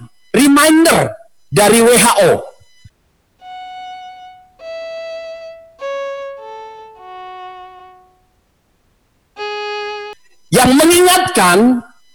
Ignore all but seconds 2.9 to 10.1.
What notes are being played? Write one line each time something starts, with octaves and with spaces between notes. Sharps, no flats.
F#5
E5
C#5
A4
F#4
G#4